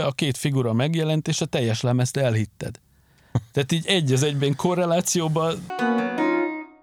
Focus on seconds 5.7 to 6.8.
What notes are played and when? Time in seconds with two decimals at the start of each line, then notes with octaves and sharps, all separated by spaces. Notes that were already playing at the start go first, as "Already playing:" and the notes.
Already playing: F#4
5.79 A#3 B3 C#4
5.98 F#3
6.17 C#4 D#4 F4